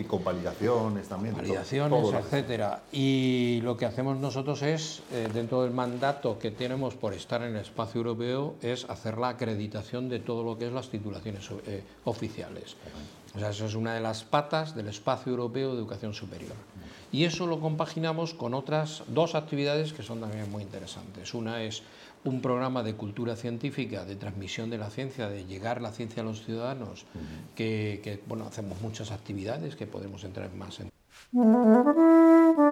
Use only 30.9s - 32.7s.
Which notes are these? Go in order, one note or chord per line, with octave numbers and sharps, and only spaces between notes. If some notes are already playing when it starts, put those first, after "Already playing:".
B3
A3
B3
A3
B3
D4
E4
D4